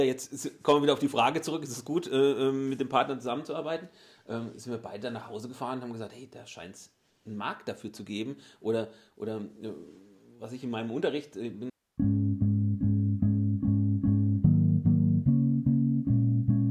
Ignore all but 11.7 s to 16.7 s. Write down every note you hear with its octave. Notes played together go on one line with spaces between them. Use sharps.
G#2 G#3 C#4
G#2 G#3 C#4
G#2 G#3 C#4
G#2 G#3 C#4
G#2 G#3 C#4
G#2 G#3 C#4
G#2 D#3 F#3 A#3
G#2 D#3 F#3 A#3
C#3 A#3 C#4
C#3 A#3 C#4
A#2 G#3 C#4
A#2 G#3 C#4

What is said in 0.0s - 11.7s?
jetzt kommen wir wieder auf die Frage zurück, ist es gut, äh, ähm, mit dem Partner zusammenzuarbeiten? Ähm, sind wir beide nach Hause gefahren und haben gesagt, hey, da scheint es einen Markt dafür zu geben. Oder, oder äh, was ich in meinem Unterricht, ich bin